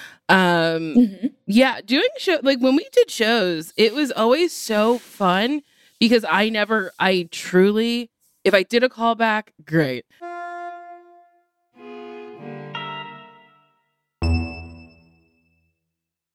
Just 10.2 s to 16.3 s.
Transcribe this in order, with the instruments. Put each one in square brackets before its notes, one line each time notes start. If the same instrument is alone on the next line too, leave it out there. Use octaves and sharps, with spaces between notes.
[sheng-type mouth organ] F4
[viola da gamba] B3 F4 G#4
D3 G3 A#3
[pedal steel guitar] A#4 E5
[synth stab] E2 E7